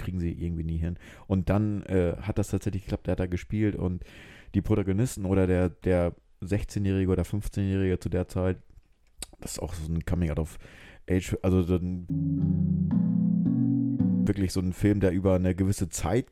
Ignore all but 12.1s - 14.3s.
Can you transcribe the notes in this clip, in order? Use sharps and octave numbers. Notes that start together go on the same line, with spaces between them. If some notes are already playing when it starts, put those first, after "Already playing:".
Already playing: F2 D#3 C#4
F2 D#3 F#3
A#2 F3 G#3 B3
B2 A#3 C#4
G#2 F#3 B3